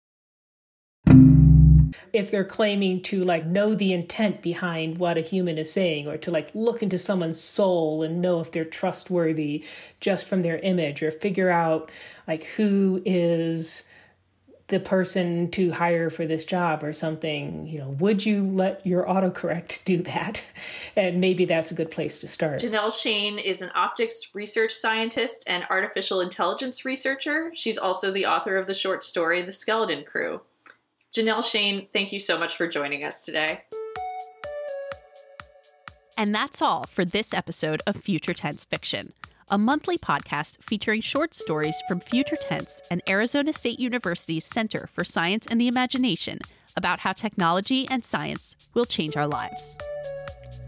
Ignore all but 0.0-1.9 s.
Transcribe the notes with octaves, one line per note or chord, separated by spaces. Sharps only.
C2 D#3